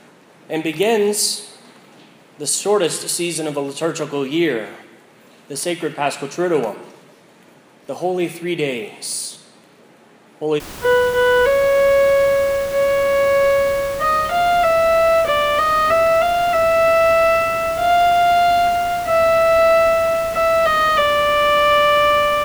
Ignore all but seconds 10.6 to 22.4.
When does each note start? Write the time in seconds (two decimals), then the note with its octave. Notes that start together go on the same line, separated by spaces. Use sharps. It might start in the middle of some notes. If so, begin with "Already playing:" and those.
10.83 B4
11.15 B4
11.46 C#5
12.73 C#5
14.00 D#5
14.31 F5
14.63 E5
15.26 D5
15.58 D#5
15.90 E5
16.22 F5
16.53 E5
17.80 F5
19.07 E5
20.34 E5
20.65 D#5
20.97 D5